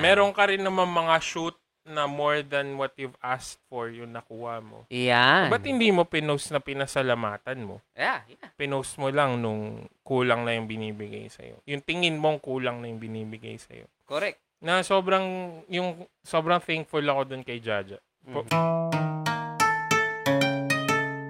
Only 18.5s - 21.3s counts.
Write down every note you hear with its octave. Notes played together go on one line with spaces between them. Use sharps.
E3
D#3
A#3
A4
A4
C#3
G5
D#5
A4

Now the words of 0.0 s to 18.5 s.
Meron ka rin naman mga shoot na more than what you've asked for yung nakuha mo. Yan. Ba't hindi mo pinost na pinasalamatan mo? Yeah, yeah. Pinost mo lang nung kulang na yung binibigay sa'yo. Yung tingin mong kulang na yung binibigay sa'yo. Correct. Na sobrang, yung sobrang thankful ako dun kay Jaja for, Mhm.